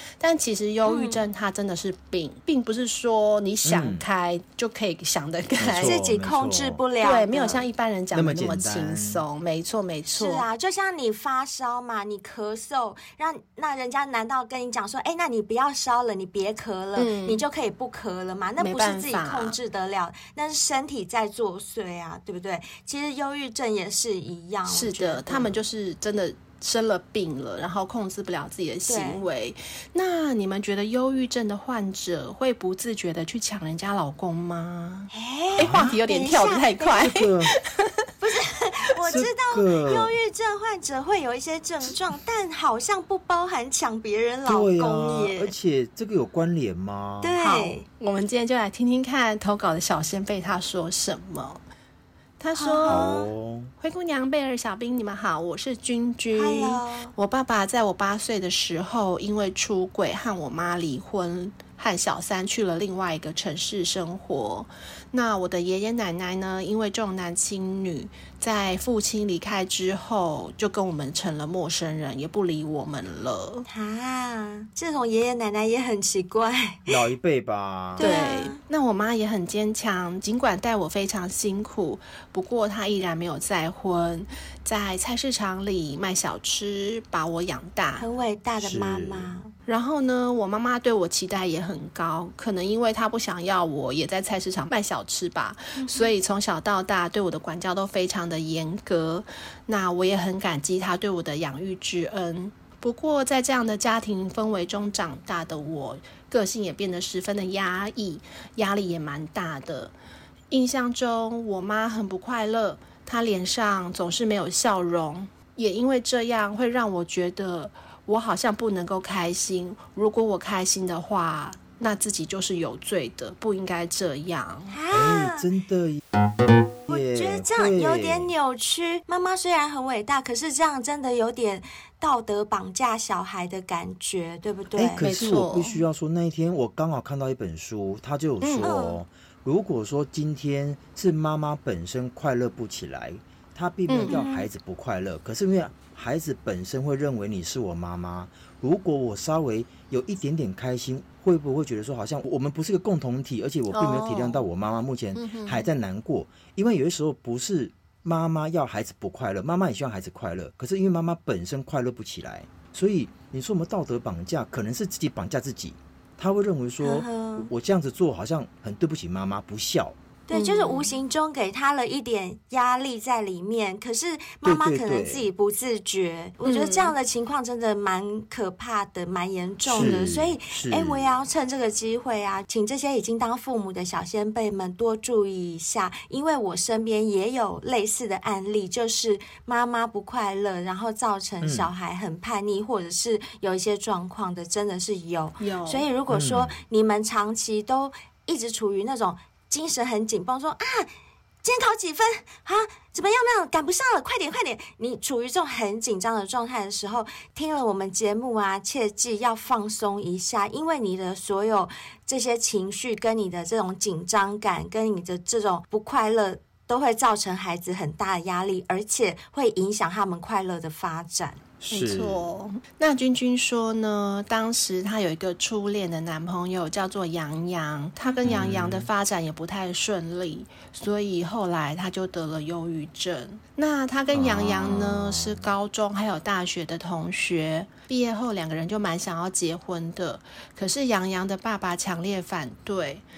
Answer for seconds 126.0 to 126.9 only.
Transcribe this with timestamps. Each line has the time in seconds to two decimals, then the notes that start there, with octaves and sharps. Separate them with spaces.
126.13 G#2
126.39 B2
126.48 A#2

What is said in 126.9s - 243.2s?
我觉得这样有点扭曲。妈妈虽然很伟大，可是这样真的有点道德绑架小孩的感觉，对不对？欸、可是我必须要说，那一天我刚好看到一本书，他就有说，嗯、如果说今天是妈妈本身快乐不起来，他并没有叫孩子不快乐，嗯、可是因为。孩子本身会认为你是我妈妈。如果我稍微有一点点开心，会不会觉得说好像我们不是个共同体？而且我并没有体谅到我妈妈目前还在难过。因为有些时候不是妈妈要孩子不快乐，妈妈也希望孩子快乐。可是因为妈妈本身快乐不起来，所以你说我们道德绑架，可能是自己绑架自己。他会认为说我这样子做好像很对不起妈妈，不孝。对，就是无形中给他了一点压力在里面。可是妈妈可能自己不自觉，我觉得这样的情况真的蛮可怕的，蛮严重的。所以，哎，我也要趁这个机会啊，请这些已经当父母的小先辈们多注意一下，因为我身边也有类似的案例，就是妈妈不快乐，然后造成小孩很叛逆，或者是有一些状况的，真的是有。有。所以，如果说你们长期都一直处于那种精神很紧绷，说啊，今天考几分啊？怎么样？那样赶不上了，快点，快点！你处于这种很紧张的状态的时候，听了我们节目啊，切记要放松一下，因为你的所有这些情绪，跟你的这种紧张感，跟你的这种不快乐，都会造成孩子很大的压力，而且会影响他们快乐的发展。没错，那君君说呢？当时她有一个初恋的男朋友叫做杨洋，她跟杨洋的发展也不太顺利，嗯、所以后来她就得了忧郁症。那她跟杨洋呢、啊、是高中还有大学的同学，毕业后两个人就蛮想要结婚的，可是杨洋的爸爸强烈反对。